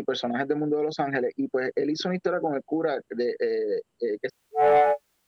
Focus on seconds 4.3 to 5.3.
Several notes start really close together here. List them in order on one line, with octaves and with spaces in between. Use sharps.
A4 F#5 G#5 D5